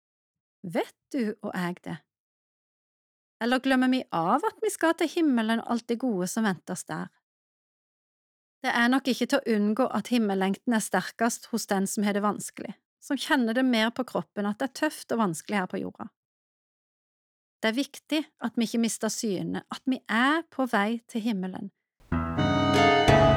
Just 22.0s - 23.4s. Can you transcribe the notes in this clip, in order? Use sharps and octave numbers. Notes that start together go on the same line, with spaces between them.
E2
G2 C#3 D#4 F#5
G#4 A4 F5
F#1 C#2 A2 C#3 E5